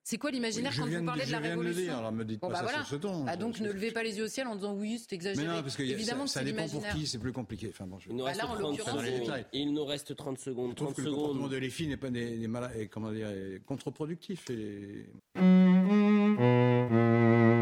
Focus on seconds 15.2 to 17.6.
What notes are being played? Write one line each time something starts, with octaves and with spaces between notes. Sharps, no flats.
F#3
G#3
B2
A#2